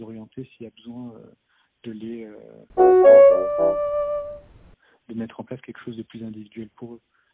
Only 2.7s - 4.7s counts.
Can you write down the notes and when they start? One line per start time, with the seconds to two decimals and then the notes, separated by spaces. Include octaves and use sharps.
2.78 C#2 F#4
3.04 B2 A3 C#4 C#5
3.30 F#2 D5
3.57 E3 G3 D4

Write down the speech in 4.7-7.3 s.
de mettre en place quelque chose de plus individuel pour eux.